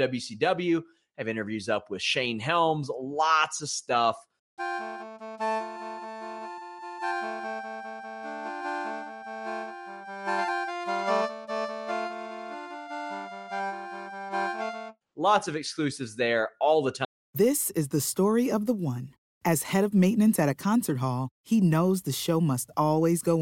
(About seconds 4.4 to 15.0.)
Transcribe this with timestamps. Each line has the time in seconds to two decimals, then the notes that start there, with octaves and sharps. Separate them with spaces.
4.59 F4 G5
4.79 A3
4.99 A3
5.20 A3
5.39 A3 A5
5.60 F4
5.80 A3
6.01 A3
6.21 F4
6.41 F4
6.61 F4
6.82 F4
7.01 F4 G5
7.22 A3
7.43 A3
7.63 A3
7.84 A3
8.03 A3
8.24 D4
8.45 F4
8.64 D4
8.85 A3
9.05 A3
9.25 A3
9.45 F4
9.66 F4
9.87 G3
10.07 G3
10.26 F4 A5
10.38 F5
10.47 F4 G5
10.67 F4 F5
10.87 G3 F5
11.07 A3 D5
11.29 A3
11.48 A3 D5
11.68 A3
11.88 F4 F5
12.09 A3
12.30 F4
12.50 D4
12.70 D4
12.90 D4
13.10 G3
13.31 G3
13.51 G3 G5
13.72 F4
13.92 G3
14.12 G3
14.32 F4 G5
14.53 A3
14.60 F5
14.73 A3